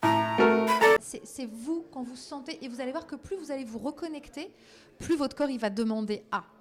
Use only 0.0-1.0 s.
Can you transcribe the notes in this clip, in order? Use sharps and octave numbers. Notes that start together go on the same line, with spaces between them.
A2 A#5
A3 F#4 A#4
B5
A4 D5 A#5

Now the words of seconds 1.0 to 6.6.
C'est c'est vous quand vous sentez, et vous allez voir que plus vous allez vous reconnecter, plus votre corps il va demander à.